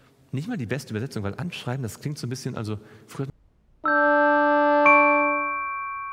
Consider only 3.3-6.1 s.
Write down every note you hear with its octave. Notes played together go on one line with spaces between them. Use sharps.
D4 E6 G6
C#6 D7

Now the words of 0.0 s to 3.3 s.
nicht mal die beste Übersetzung, weil anschreiben, das klingt so ein bisschen, also früher hat